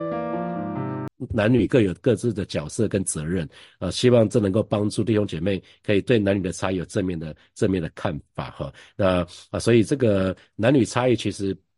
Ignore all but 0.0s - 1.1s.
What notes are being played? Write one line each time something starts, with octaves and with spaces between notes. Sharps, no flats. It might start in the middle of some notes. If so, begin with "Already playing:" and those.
Already playing: E3 D5
A#3
F3
G#2
C3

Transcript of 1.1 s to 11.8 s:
男女各有各自的角色跟责任，啊，希望这能够帮助弟兄姐妹可以对男女的差异有正面的正面的看法哈。那啊，所以这个男女差异其实。